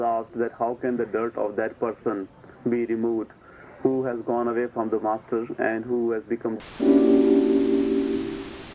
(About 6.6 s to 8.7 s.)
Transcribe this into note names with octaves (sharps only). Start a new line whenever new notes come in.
A#3 C#4 D4 E4 F#4 G4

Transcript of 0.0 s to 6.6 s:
asked that how can the dirt of that person be removed who has gone away from the master and who has become